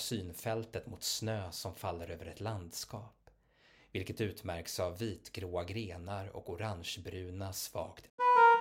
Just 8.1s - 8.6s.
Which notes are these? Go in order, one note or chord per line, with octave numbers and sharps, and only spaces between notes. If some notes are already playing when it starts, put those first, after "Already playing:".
B4
A#4